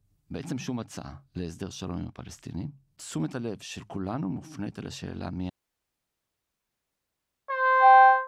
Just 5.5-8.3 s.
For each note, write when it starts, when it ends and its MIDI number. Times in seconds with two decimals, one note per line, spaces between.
7.50 8.24 72
7.82 8.12 79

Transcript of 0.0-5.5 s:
בעצם שום הצעה להסדר שלום עם הפלסטינים, תשומת הלב של כולנו מופנית אל השאלה מי